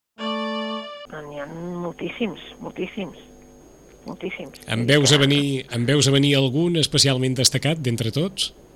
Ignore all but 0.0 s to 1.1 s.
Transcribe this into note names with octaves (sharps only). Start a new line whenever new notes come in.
A3 D5